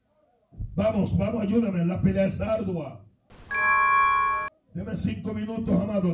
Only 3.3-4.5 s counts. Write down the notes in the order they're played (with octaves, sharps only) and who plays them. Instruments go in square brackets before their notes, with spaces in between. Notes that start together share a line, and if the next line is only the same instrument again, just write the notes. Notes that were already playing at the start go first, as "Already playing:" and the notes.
[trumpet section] G#3 A4 C#6 [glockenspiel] G#6 D7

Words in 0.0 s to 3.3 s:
Vamos, vamos, ayúdame, la pelea es ardua.